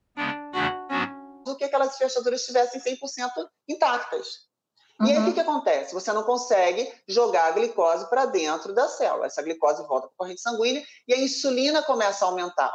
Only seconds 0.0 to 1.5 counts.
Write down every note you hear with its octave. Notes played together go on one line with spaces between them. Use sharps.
C#3 G#3 B3 D4
E2 C#3 E3 A3 D4 F#4
G#2 F#3 B3 C#4 D4 F#4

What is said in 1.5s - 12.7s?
do que aquelas fechaduras estivessem 100% intactas. Uhum. E aí o que, que, acontece? Você não consegue jogar a glicose para dentro da célula. Essa glicose volta para a corrente sanguínea e a insulina começa a aumentar.